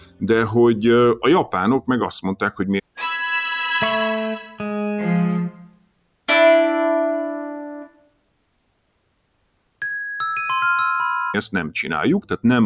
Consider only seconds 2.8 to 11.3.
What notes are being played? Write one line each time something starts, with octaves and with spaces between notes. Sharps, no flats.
B5 E6 G#6
A3 E5 C#6
G#3
F3
D4 E4
G#6
E6
D#7
C6
F6
E6
B5